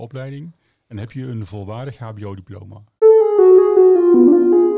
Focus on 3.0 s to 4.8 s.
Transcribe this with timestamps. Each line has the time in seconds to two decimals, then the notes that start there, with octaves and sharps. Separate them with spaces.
3.02 A4
3.21 G#4
3.38 F#4
3.58 G#4
3.77 F#4
3.96 F4
4.14 B3
4.28 D4
4.32 F4
4.52 G#4